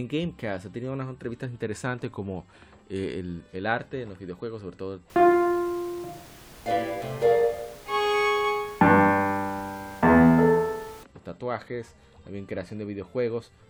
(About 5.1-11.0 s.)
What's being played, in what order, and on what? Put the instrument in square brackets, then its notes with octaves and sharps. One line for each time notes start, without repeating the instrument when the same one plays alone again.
[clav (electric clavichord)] F4
[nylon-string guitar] E4 G4 G#4 B4 D5 F5
C3 A3
F2 G#4 A#4 D5 F5
[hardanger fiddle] G#4 C#6
[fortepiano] G2
E2
A4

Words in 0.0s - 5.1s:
en Gamecast ha tenido unas entrevistas interesantes como eh, el, el, arte en los videojuegos, sobre todo